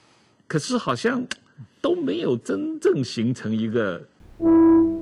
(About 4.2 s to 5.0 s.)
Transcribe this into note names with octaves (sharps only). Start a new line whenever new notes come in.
G2 E4